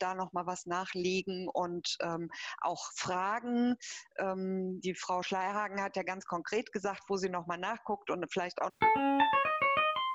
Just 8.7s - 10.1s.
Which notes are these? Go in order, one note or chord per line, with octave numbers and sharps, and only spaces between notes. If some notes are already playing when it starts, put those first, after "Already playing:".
A4
C#4
A5
C#5
D#5
C#5
D#5
C6